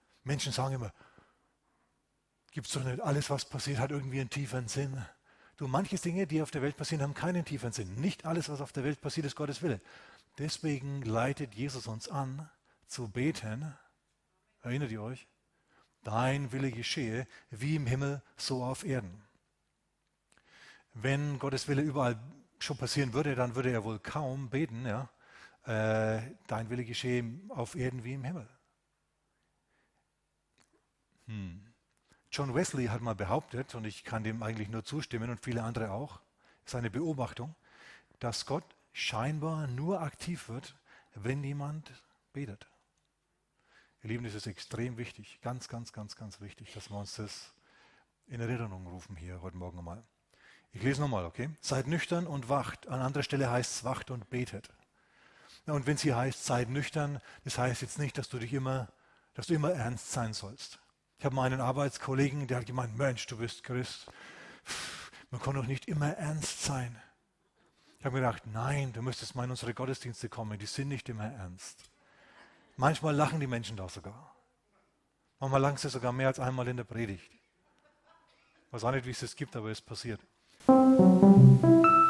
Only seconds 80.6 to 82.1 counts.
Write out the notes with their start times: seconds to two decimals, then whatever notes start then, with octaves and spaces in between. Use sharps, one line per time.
80.69 C4
80.99 F#3
81.23 G3
81.37 C3
81.64 E4
81.84 E6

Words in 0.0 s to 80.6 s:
Menschen sagen immer, gibt es doch nicht, alles, was passiert, hat irgendwie einen tieferen Sinn. Du, manche Dinge, die auf der Welt passieren, haben keinen tieferen Sinn. Nicht alles, was auf der Welt passiert, ist Gottes Wille. Deswegen leitet Jesus uns an, zu beten. Erinnert ihr euch? Dein Wille geschehe, wie im Himmel, so auf Erden. Wenn Gottes Wille überall schon passieren würde, dann würde er wohl kaum beten, ja. Äh, dein Wille geschehe auf Erden wie im Himmel. Hm. John Wesley hat mal behauptet, und ich kann dem eigentlich nur zustimmen und viele andere auch, seine Beobachtung, dass Gott scheinbar nur aktiv wird, wenn jemand betet. Ihr Lieben, das ist extrem wichtig, ganz, ganz, ganz, ganz wichtig, dass wir uns das in Erinnerung rufen hier heute Morgen einmal. Ich lese nochmal, okay? Seid nüchtern und wacht. An anderer Stelle heißt es wacht und betet. Und wenn es hier heißt, seid nüchtern, das heißt jetzt nicht, dass du dich immer, dass du immer ernst sein sollst. Ich habe mal einen Arbeitskollegen, der hat gemeint, Mensch, du bist Christ. Man kann doch nicht immer ernst sein. Ich habe mir gedacht, nein, du müsstest mal in unsere Gottesdienste kommen, die sind nicht immer ernst. Manchmal lachen die Menschen da sogar. Manchmal lachen sie sogar mehr als einmal in der Predigt. Ich weiß auch nicht, wie es das gibt, aber es passiert.